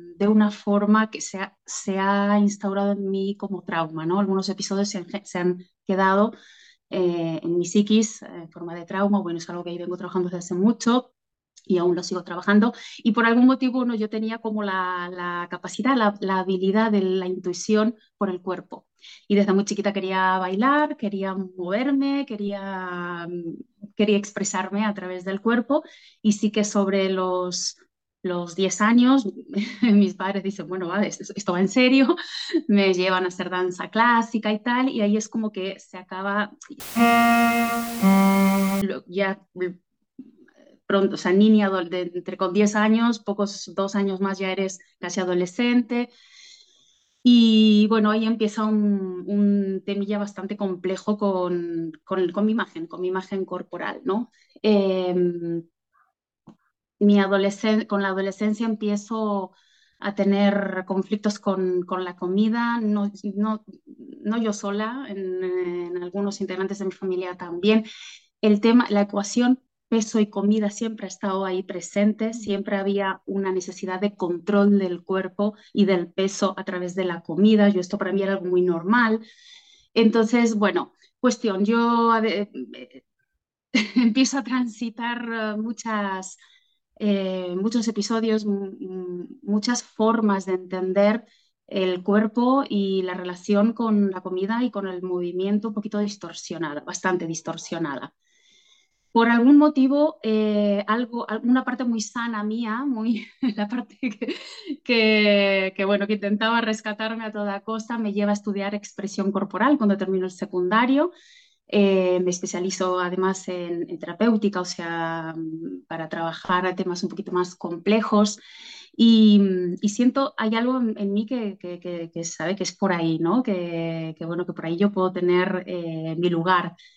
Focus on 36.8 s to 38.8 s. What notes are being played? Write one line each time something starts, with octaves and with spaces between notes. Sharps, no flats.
A#3
G3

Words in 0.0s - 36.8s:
de una forma que se ha, se ha, instaurado en mí como trauma, ¿no? Algunos episodios se han, quedado eh, en mi psiquis en forma de trauma, bueno, es algo que yo vengo trabajando desde hace mucho y aún lo sigo trabajando, y por algún motivo no, yo tenía como la, la capacidad, la, la, habilidad de la intuición por el cuerpo. Y desde muy chiquita quería bailar, quería moverme, quería, quería expresarme a través del cuerpo, y sí que sobre los, los 10 años, mis padres dicen, bueno, vale, esto, esto, va en serio, me llevan a hacer danza clásica y tal, y ahí es como que se acaba,